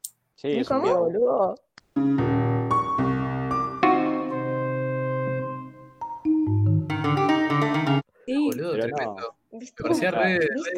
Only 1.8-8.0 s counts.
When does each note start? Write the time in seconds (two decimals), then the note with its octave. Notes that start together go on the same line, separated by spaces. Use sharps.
1.96 C#3
2.18 D#1
2.71 C#6
2.98 C2
3.51 D6
3.83 C4 D#4 F4 F#4 E5
4.31 C3 C5
6.01 A#5
6.25 D#4
6.47 G#2
6.66 D#3
6.90 D#3
7.04 D3
7.17 G4
7.29 D#4
7.50 D3
7.62 A3
7.74 D#3
7.87 C#3